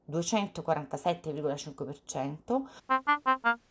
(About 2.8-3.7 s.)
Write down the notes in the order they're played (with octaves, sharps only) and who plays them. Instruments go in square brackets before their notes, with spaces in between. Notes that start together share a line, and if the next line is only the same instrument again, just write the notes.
[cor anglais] C4
D4
C4
A#3